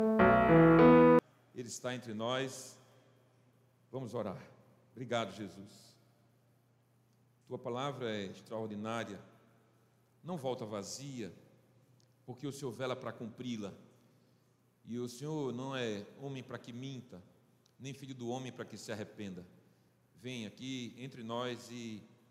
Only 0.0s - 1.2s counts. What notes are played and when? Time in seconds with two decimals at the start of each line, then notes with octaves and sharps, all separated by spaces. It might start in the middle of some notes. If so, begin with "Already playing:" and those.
Already playing: A3
0.19 B1
0.49 E3
0.79 B3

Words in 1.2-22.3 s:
Ele está entre nós. Vamos orar. Obrigado, Jesus. Tua palavra é extraordinária, não volta vazia, porque o Senhor vela para cumpri-la. E o Senhor não é homem para que minta, nem filho do homem para que se arrependa vem aqui entre nós e